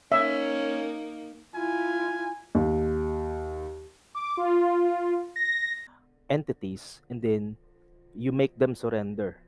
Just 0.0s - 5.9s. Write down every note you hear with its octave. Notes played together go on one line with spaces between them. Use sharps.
A#3 C#4 D#4 E5
E4 F4 G#5
D#2
D6
F4
A#6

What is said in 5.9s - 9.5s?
entities and then you make them surrender.